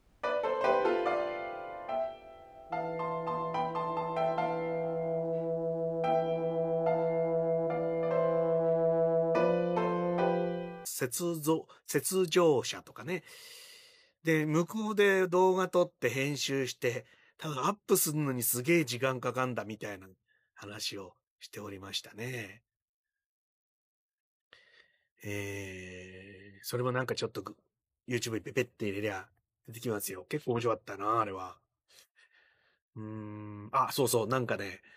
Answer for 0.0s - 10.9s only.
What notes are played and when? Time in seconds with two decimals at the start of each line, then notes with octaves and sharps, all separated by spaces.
0.23 B4 D5
0.43 A4 C5
0.61 C5
0.64 G4 B4
0.85 F4 A4
1.06 D5 F5
1.89 E5 G5
2.72 E3 F5 A5
2.99 A5 C6
3.27 A5 C6
3.54 G5 B5
3.75 A5 C6
3.97 A5 C6
4.16 E5 G5
4.38 E3 F5 A5
6.04 E5 G5
6.86 F5 A5
7.70 E3 D5 F5
8.03 D5
8.11 C5 E5
9.35 F3 B4 D5
9.76 A4 C5
10.18 G4 B4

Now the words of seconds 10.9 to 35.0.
雪像、雪上車とかね。で、向こうで動画撮って編集して、ただアップするのにすげえ時間かかんだみたいな話をしておりましたね。えー、それもなんかちょっと YouTube にペペって入れりゃ 出てきますよ。結構面白かったな、あれは。うーん、あ、そうそう、なんかね、